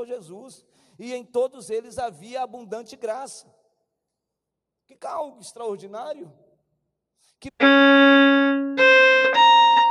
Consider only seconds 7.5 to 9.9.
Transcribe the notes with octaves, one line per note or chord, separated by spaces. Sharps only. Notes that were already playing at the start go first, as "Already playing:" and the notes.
C#4
C5
A#5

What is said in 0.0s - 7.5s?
Jesus, e em todos eles havia abundante graça. Que algo extraordinário! Que